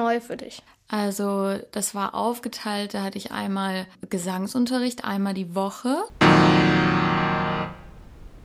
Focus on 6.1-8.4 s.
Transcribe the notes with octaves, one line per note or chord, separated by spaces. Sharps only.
F2 A#2 D#3 F#3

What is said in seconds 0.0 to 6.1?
neu für dich? Also das war aufgeteilt, da hatte ich einmal Gesangsunterricht, einmal die Woche.